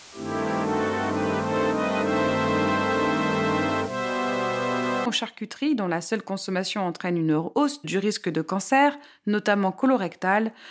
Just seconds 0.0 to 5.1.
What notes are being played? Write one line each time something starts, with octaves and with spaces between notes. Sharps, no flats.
G2 D#3 A3 C4 E4 G4
F#4 A4
G4 B4
A4 C5
B4 D#5
C5 E5
B2 G3 B3 C5 E5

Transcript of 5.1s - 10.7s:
aux charcuteries dont la seule consommation entraîne une hausse du risque de cancer, notamment colorectal,